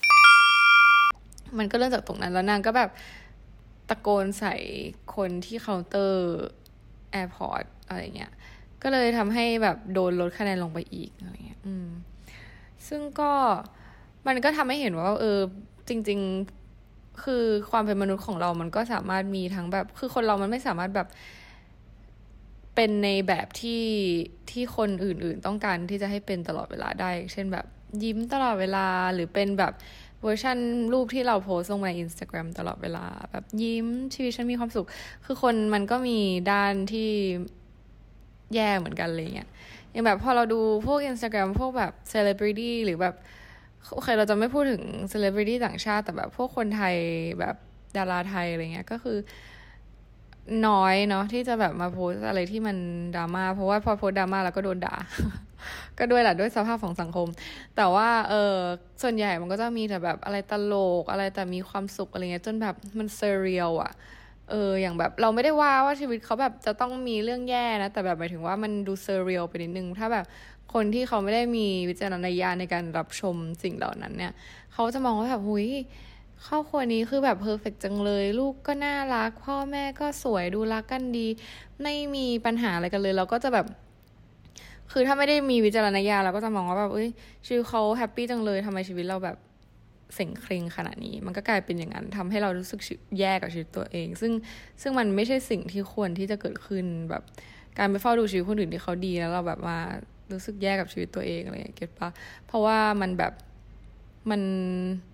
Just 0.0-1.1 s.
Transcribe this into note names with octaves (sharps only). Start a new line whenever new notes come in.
D7
D6
D7
F6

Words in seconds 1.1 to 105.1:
มันก็เริ่มจากตรงนั้นแล้วนางก็แบบตะโกนใส่คนที่เคาน์เตอร์ airport อะไรเงี้ย ก็เลยทำให้แบบโดนลดคะแนนลงไปอีกอะไรเงี้ย อืมซึ่งก็มันก็ทำให้เห็นว่า เออจริง ๆคือความเป็นมนุษย์ของเรามันก็สามารถมีทั้งแบบ คือคนเรามันไม่สามารถแบบเป็นในแบบที่ที่คนอื่น ๆ ต้องการที่จะให้เป็นตลอดเวลาได้ เช่นแบบยิ้มตลอดเวลาหรือเป็นแบบเวอร์ชันรูปที่เราโพสต์ลงในอินสตาแกรมตลอดเวลา แบบยิ้มชีวิตฉันมีความสุขคือคนมันก็มีด้านที่แย่เหมือนกันเลยเนี่ยอย่างแบบพอเราดูพวกอินสตาแกรมพวกแบบเซเลบริตี้หรือแบบโอเคเราจะไม่พูดถึงเซเลบริตี้ต่างชาติแต่แบบพวกคนไทยแบบดาราไทยอะไรเงี้ยก็คือน้อยเนาะที่จะแบบมาโพสอะไรที่มันดราม่าเพราะว่าพอโพสดราม่าแล้วก็โดนด่าก็ด้วยแหละด้วยสภาพของสังคมแต่ว่าเออส่วนใหญ่มันก็จะมีแต่แบบอะไรตลกอะไรแต่มีความสุขอะไรเงี้ยจนแบบมันเซเรียลอะเอออย่างแบบเราไม่ได้ว่าว่าชีวิตเขาแบบจะต้องมีเรื่องแย่นะ แต่แบบหมายถึงว่ามันดูเซเรียลไปนิดนึง ถ้าแบบคนที่เขาไม่ได้มีวิจารณญาณในการรับชมสิ่งเหล่านั้นเนี่ยเขาจะมองว่าแบบหุยครอบครัวนี้คือแบบเพอร์เฟกจังเลย ลูกก็น่ารัก พ่อแม่ก็สวยดูรักกันดีไม่มีปัญหาอะไรกันเลย เราก็จะแบบคือถ้าไม่ได้มีวิจารณญาณเราก็จะมองว่าแบบเอ้ยชีวิตเขาแฮปปี้จังเลยทำไมชีวิตเราแบบเส็งเคร่งขนาดนี้ มันก็กลายเป็นอย่างนั้นทำให้เรารู้สึกแย่กับชีวิตตัวเอง ซึ่งซึ่งมันไม่ใช่สิ่งที่ควรที่จะเกิดขึ้นแบบการไปเฝ้าดูชีวิตคนอื่นที่เขาดีแล้วเราแบบมารู้สึกแย่กับชีวิตตัวเองอะไรเก็ตปะเพราะว่ามันแบบมัน